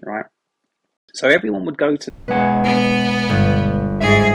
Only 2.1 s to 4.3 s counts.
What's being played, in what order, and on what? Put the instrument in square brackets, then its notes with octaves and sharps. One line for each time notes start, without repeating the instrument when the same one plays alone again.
[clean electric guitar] B2 G#3 F#5 [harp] B4 G#5
[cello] B3
[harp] G1
[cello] G#2 G#4 [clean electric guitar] E5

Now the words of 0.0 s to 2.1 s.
right? So everyone would go to